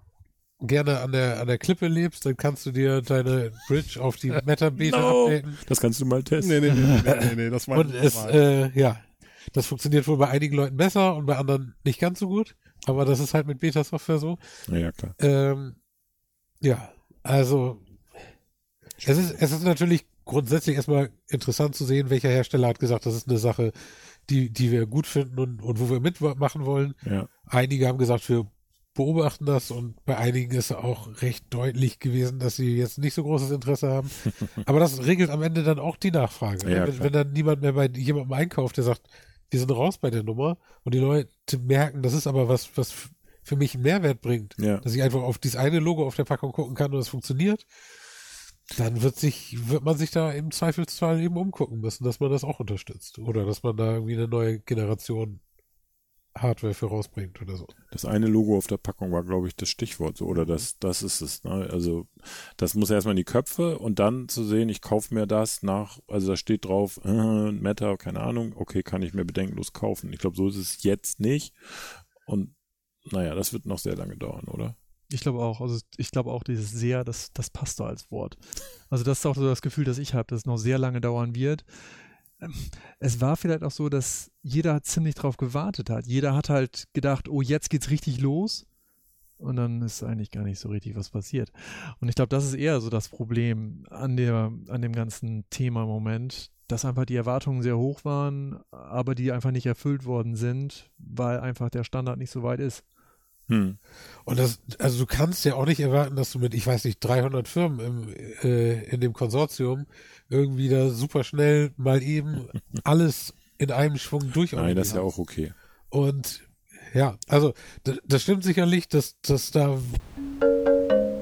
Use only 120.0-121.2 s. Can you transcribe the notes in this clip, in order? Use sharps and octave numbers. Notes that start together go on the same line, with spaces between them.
C#4
C#4 A#4 C#5
C#4 A#4 C#5
G#3 C5 D#5